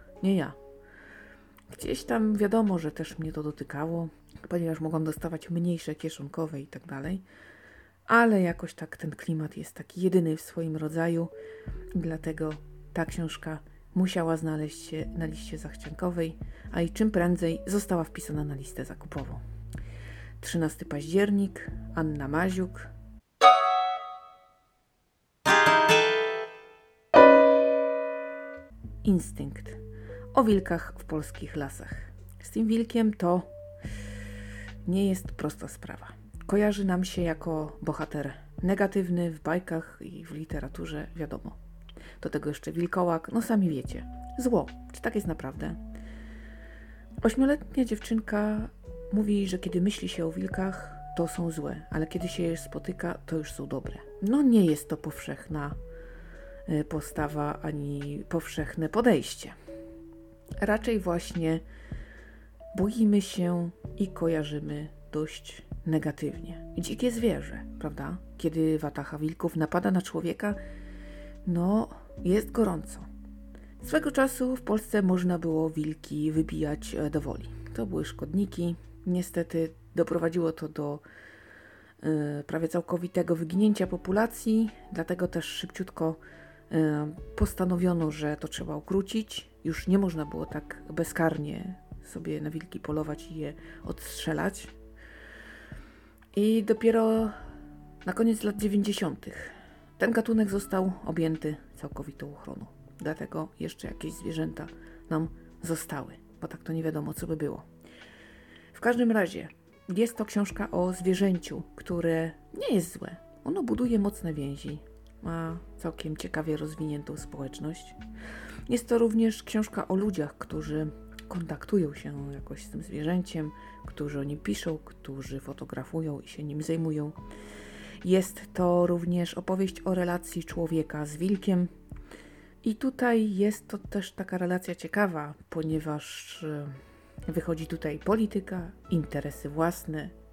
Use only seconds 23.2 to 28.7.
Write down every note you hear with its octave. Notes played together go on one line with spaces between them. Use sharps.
C#5 E5 F#5 D#6
D#4 F4 G4 G#4
D#4 E4
A4 B4 E5 F5 G5
C#4 B4 D5 D#5